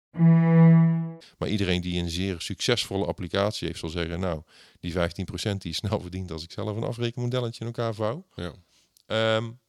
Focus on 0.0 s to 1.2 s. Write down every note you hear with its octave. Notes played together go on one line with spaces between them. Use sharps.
E3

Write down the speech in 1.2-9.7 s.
Maar iedereen die een zeer succesvolle applicatie heeft, zal zeggen, nou, die 15% die is snel verdient als ik zelf een afrekenmodelletje in elkaar vouw. Ja. Ehm,